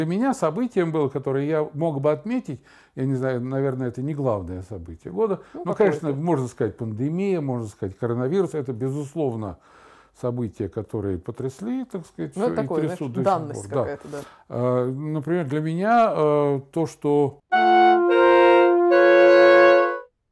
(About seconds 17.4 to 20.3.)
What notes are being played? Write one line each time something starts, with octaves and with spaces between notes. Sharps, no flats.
A3 F4 F#5
A#4 C5
A4 B4 C#5